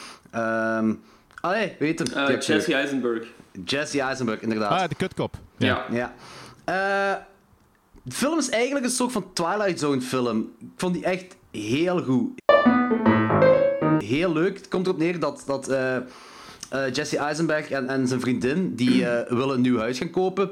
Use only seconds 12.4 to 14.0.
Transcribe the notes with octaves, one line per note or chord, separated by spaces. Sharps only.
D5
B3
A3
A2
G#1
C5
C#5
D#3